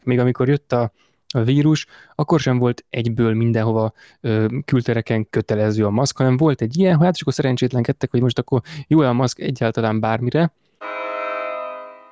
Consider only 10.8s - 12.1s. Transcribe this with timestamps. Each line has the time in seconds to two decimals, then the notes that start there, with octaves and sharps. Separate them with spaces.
10.82 G#2 C4 E4 D#5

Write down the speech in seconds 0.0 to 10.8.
Még amikor jött a a vírus, akkor sem volt egyből mindenhova ö, kültereken kötelező a maszk, hanem volt egy ilyen, hát és akkor szerencsétlenkedtek, hogy most akkor jó a maszk egyáltalán bármire,